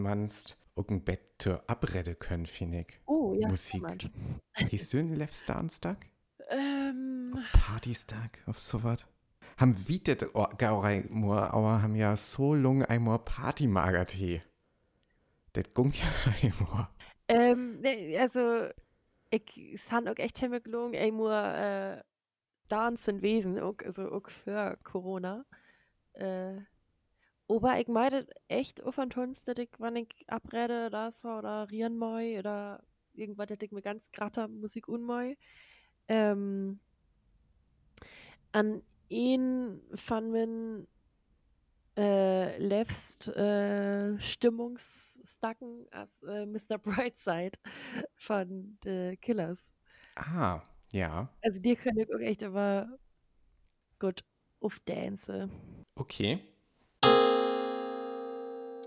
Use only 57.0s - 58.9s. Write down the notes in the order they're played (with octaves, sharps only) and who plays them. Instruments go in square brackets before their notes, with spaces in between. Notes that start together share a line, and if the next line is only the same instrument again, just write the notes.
[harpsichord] A#3 C4 G#4